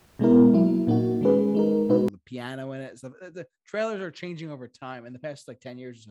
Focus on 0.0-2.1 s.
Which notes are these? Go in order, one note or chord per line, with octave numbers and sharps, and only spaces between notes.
B2 G#3 B3 E4 A#4
F#3 A#3 E4
A#2 A#3 D#4 F#4
D#3 G#3 C#4 G#4 B4
G#3 D#4 A#4
B2 G#3 D#4 F#4 B4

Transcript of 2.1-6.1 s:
the piano in it. So the, the trailers are changing over time in the past like ten years or